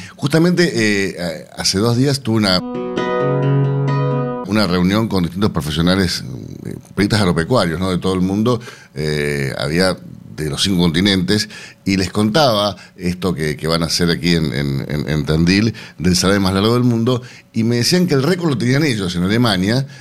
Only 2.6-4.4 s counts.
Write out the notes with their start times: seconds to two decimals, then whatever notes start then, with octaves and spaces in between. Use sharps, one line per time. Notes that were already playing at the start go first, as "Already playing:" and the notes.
Already playing: B3
2.75 F#3
2.96 F#3 B4 D#5
3.20 C#3
3.42 C#3
3.64 C#3
3.88 C#3 B4 D#5
4.11 B3